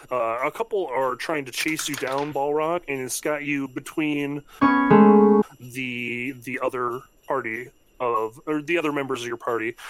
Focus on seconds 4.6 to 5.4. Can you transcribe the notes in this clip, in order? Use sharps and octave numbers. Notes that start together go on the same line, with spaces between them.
B3 C#4 C#6 G#6
G#3 A3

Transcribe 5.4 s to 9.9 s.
the the other party of or the other members of your party.